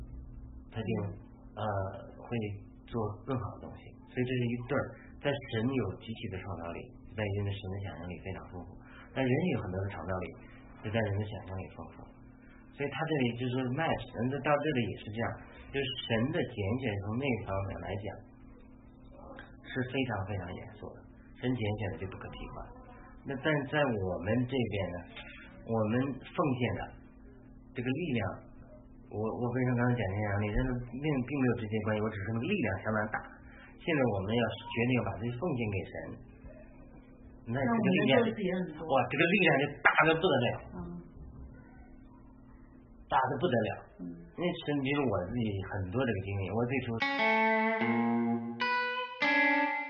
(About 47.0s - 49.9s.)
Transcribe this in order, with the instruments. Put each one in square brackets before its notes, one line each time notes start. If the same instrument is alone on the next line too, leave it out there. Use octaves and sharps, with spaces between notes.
[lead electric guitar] C#4
A3
A#2
B4
C#4 D4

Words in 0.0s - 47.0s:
他就呃会做更好的东西。所以这是一对儿，在神有极其的创造力，在人的神的想象力非常丰富，但人有很多的创造力，就在人的想象力丰富。所以他这里就是 match，人到这里也是这样，就是神的拣选从那方面来讲是非常非常严肃的，神拣选的就不可替换。那但在我们这边呢，我们奉献的这个力量，我我为什么刚才讲这样力，但是并并没有直接关系，我只是那个力量相当大。现在我们要决定要把这奉献给神，那这个力量，哇，这个力量就大的不得了，大的不得了。因为神比如我自己很多这个经历，我最初